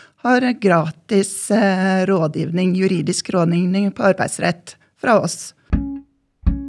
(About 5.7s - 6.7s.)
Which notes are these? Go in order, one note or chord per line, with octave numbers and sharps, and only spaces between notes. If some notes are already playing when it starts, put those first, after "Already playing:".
C#4
C#4